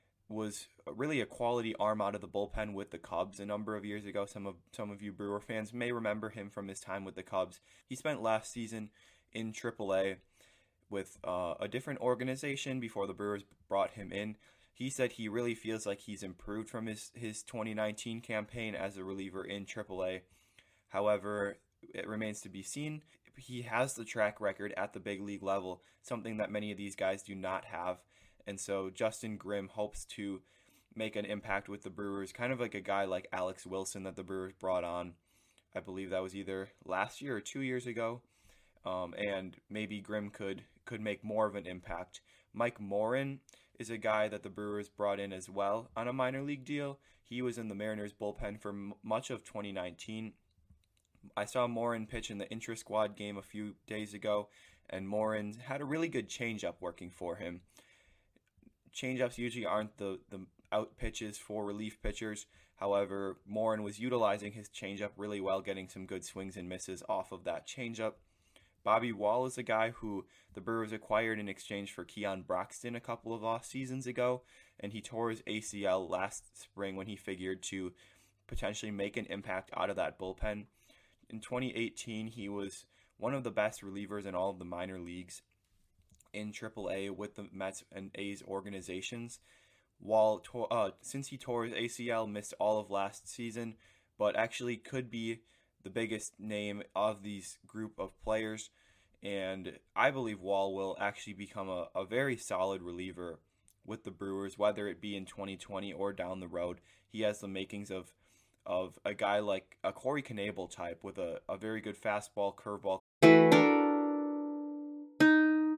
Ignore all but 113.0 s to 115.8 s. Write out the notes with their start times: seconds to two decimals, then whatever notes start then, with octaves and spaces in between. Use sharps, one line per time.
113.23 E3 A3 F#4 B4
113.52 D4 A4 A#4
115.20 D#4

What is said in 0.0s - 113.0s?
was really a quality arm out of the bullpen with the Cubs a number of years ago. Some of some of you Brewer fans may remember him from his time with the Cubs. He spent last season in AAA with uh, a different organization before the Brewers brought him in. He said he really feels like he's improved from his, his 2019 campaign as a reliever in AAA. However, it remains to be seen. He has the track record at the big league level, something that many of these guys do not have. And so Justin Grimm hopes to make an impact with the Brewers, kind of like a guy like Alex Wilson that the Brewers brought on. I believe that was either last year or two years ago. Um, and maybe Grimm could could make more of an impact. Mike Morin is a guy that the Brewers brought in as well on a minor league deal. He was in the Mariners bullpen for m- much of 2019. I saw Morin pitch in the intra squad game a few days ago, and Morin had a really good changeup working for him changeups usually aren't the, the out pitches for relief pitchers. However, Morin was utilizing his changeup really well, getting some good swings and misses off of that changeup. Bobby Wahl is a guy who the Brewers acquired in exchange for Keon Broxton a couple of off seasons ago, and he tore his ACL last spring when he figured to potentially make an impact out of that bullpen. In 2018, he was one of the best relievers in all of the minor leagues in AAA with the Mets and A's organizations. While uh, since he tore his ACL, missed all of last season, but actually could be the biggest name of these group of players. And I believe Wahl will actually become a, a very solid reliever with the Brewers, whether it be in 2020 or down the road. He has the makings of of a guy like a Corey Knebel type with a, a very good fastball curveball